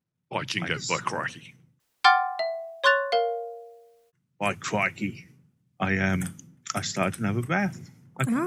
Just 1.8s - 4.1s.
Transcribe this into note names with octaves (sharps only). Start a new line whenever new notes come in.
F#5 G5 C6 D6 F6 A6
E5
C#5 C6 C#6 F#6 A6 F7
A#4 F5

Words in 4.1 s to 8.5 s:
By crikey. I um I started another Wrath. I, Oh.